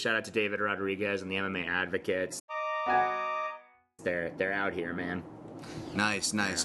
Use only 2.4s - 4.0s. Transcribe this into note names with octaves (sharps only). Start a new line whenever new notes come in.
D#5 A#5 D6
B3 F#4 G#5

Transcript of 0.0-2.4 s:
Shout out to David Rodriguez and the MMA advocates.